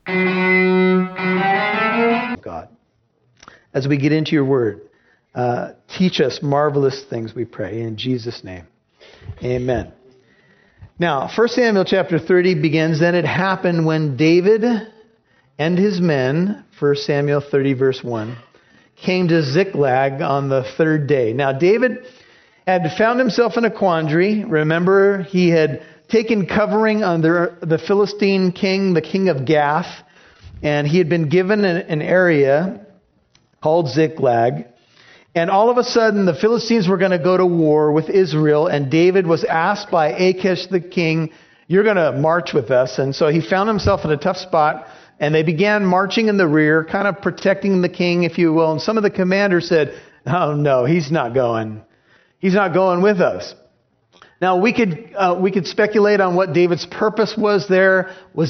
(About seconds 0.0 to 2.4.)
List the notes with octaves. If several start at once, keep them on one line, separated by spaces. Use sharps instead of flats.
F#3
F#3
F#3
G3
G#3
A3
A#3
B3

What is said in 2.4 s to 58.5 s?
God. As we get into your word, uh, teach us marvelous things, we pray. In Jesus' name, amen. Now, 1 Samuel chapter 30 begins, Then it happened when David and his men, 1 Samuel 30, verse 1, came to Ziklag on the third day. Now, David had found himself in a quandary. Remember, he had taken covering under the Philistine king, the king of Gath, and he had been given an area called Ziklag. And all of a sudden, the Philistines were going to go to war with Israel, and David was asked by Achish the king, You're going to march with us. And so he found himself in a tough spot, and they began marching in the rear, kind of protecting the king, if you will. And some of the commanders said, Oh, no, he's not going. He's not going with us. Now we could uh, we could speculate on what David's purpose was there. Was